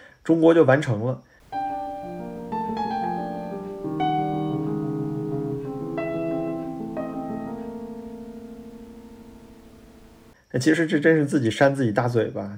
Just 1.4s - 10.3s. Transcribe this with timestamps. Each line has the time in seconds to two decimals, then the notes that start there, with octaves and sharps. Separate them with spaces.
1.52 D4 G5
1.70 D4
1.86 D4
2.02 F3
2.19 A#3
2.36 A#3
2.52 A3 A5
2.68 A3
2.77 G#5
2.85 A3
2.90 G5
3.01 F3 G#5
3.17 D4
3.34 D4
3.51 G3
3.67 G3
3.84 D#3
4.00 D#3 F#5
4.17 G3
4.33 D#3
4.50 C#3
4.66 G#3
4.83 C#3
4.99 C#3
5.16 C#3
5.31 C#3
5.48 C#3
5.65 C4
5.81 E3
5.97 C4 E5
6.14 E3
6.31 C4
6.47 C4
6.63 C4
6.80 A3
6.96 C4 D#5
7.13 C4
7.29 A3
7.46 A#3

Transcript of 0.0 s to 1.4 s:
中国就完成了。